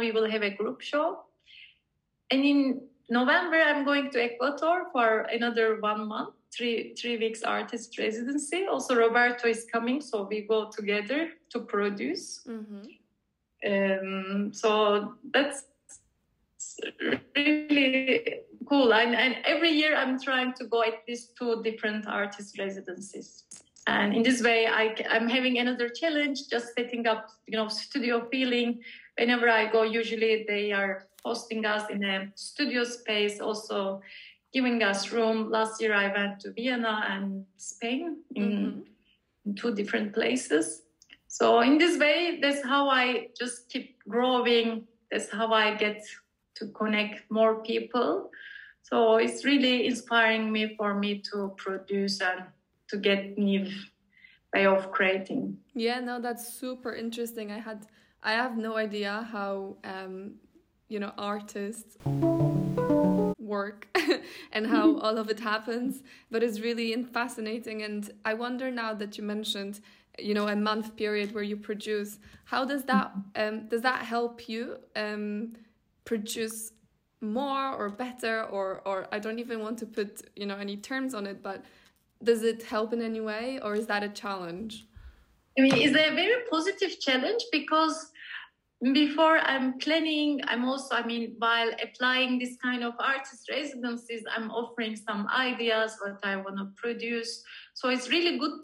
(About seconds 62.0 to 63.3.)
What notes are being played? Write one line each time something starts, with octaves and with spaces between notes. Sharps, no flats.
C#3
E4
D3
F#3
B4
D4
F#3
G#4